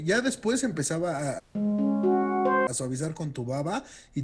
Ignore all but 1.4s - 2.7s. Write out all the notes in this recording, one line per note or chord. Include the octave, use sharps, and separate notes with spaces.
G#3
C#4
F#4
C5